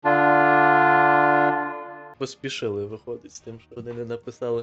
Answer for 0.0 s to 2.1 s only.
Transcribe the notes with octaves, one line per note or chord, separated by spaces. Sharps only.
D3 D4 F4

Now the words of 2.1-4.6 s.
поспішили виходить з тим, що вони не написали,